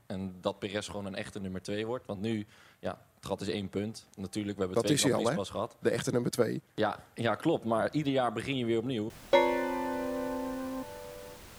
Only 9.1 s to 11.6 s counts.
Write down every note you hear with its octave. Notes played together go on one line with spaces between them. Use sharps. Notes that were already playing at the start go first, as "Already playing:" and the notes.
C4 F4 B4 C#5 D5 A5 A#5 C7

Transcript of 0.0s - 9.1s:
En dat Perez gewoon een echte nummer twee wordt. Want nu, ja, het gat is één punt. Natuurlijk, we hebben dat twee pas gehad. De echte nummer twee. Ja, ja, klopt. Maar ieder jaar begin je weer opnieuw.